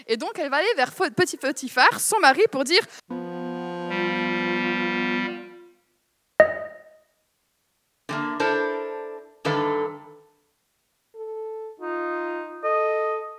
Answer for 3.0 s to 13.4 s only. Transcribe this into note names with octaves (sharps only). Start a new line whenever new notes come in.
F3 B3
G3 F4
D#5
D3 G#3 A#3
D4 E4 A4 A#4 C5
G2 D3 D#3 A4 B4 F5
A4
D#4 F4
A4 D#5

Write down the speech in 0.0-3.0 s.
Et donc elle va aller vers Petit Potiphar, son mari, pour dire,